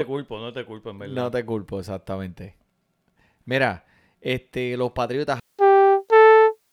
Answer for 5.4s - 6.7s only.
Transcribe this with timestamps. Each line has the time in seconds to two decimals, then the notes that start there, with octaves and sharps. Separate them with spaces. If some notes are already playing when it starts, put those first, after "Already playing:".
5.61 G4
6.12 A4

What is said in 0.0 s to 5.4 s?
culpo, no te culpo, en verdad. No te culpo, exactamente. Mira, este, los Patriotas